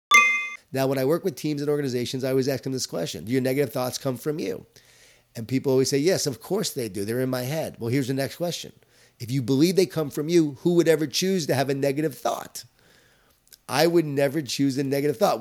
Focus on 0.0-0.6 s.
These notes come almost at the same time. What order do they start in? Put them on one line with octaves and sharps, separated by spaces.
D6 C7 D#7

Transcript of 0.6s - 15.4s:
Now, when I work with teams and organizations, I always ask them this question Do your negative thoughts come from you? And people always say, Yes, of course they do. They're in my head. Well, here's the next question If you believe they come from you, who would ever choose to have a negative thought? I would never choose a negative thought.